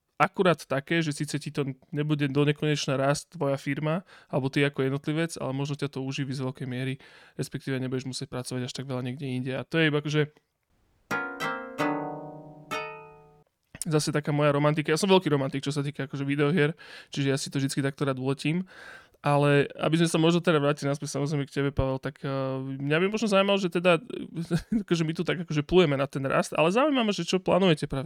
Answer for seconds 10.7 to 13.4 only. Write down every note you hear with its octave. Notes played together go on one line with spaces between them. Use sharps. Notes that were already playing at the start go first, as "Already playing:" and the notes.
B3 C#4 F4 A#4
A#3 C4 E5 G5
D3 D#3 F#3 B3 D4
A4 D#5 F#5 A#5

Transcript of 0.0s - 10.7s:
akurát také, že síce ti to nebude do nekonečna rast tvoja firma, alebo ty ako jednotlivec, ale možno ťa to uživí z veľkej miery, respektíve nebudeš musieť pracovať až tak veľa niekde inde. A to je iba akože